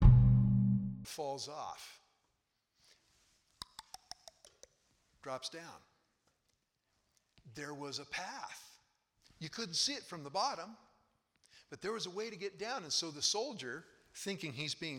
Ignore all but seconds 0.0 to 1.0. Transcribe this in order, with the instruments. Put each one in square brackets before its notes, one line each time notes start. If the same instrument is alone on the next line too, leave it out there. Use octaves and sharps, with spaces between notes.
[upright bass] B2 G3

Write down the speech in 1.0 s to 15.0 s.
falls off, drops down. There was a path you couldn't see it from the bottom, but there was a way to get down. And so the soldier, thinking he's being